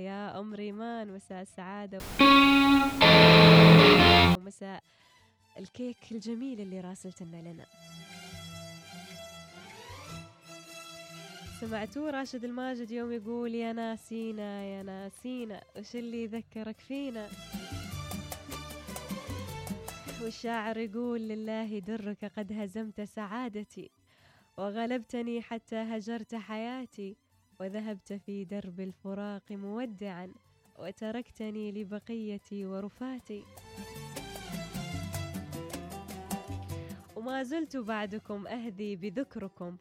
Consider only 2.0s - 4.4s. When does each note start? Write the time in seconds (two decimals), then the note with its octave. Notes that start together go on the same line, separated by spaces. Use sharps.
2.20 C#4
3.02 E3 G#3 A4 C5 D#5 A5
3.79 F#3 D4 G#4
3.99 F2 F4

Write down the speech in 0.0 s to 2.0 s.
يا ام ريمان مساء السعادة